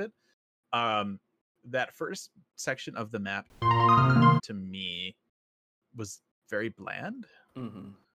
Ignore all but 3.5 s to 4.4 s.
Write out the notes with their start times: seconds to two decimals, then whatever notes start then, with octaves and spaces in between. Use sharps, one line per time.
3.62 A#2 C6
3.71 A#5
3.80 A#3 C6
3.89 D#6
3.97 C3 F6
4.10 F6
4.16 D#3 A#3
4.22 C6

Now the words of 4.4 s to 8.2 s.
to me was very bland. Hmm